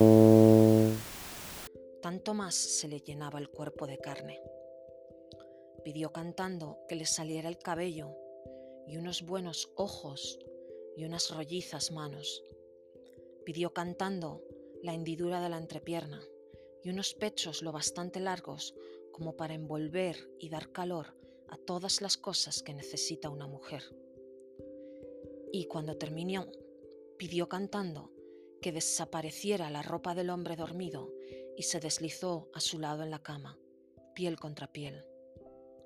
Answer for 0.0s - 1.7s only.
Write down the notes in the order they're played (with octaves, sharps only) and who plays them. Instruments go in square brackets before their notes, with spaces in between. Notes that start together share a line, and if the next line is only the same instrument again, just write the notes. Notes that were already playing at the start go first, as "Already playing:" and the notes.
Already playing: [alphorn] A2